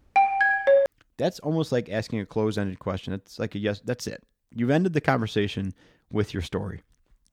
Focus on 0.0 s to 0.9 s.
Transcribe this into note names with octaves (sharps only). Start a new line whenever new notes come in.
G5
G#6
C#5